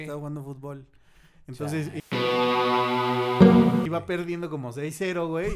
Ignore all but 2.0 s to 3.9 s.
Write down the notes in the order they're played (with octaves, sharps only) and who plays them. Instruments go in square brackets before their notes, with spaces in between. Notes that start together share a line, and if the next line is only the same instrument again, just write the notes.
[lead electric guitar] B2
[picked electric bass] F#3 A#3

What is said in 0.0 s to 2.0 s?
Estaba jugando fútbol. Entonces Chale.